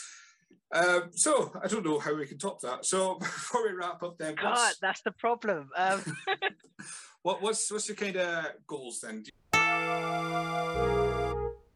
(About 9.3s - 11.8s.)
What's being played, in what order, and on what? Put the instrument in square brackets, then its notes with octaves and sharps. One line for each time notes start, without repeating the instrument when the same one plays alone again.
[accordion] E3 F5 D6 [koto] A4
[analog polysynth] B1 G#4 A#4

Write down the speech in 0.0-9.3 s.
um, so I don't know how we can top that. So before we wrap up, then, God, that's the problem. Um. what, what's what's your kind of goals then?